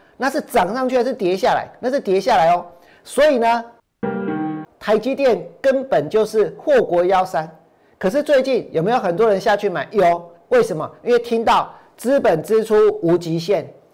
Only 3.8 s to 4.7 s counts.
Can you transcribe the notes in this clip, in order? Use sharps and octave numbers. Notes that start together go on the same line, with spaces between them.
G3 A#3
D#3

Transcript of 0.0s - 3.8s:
那是涨上去还是跌下来？那是跌下来哦。所以呢，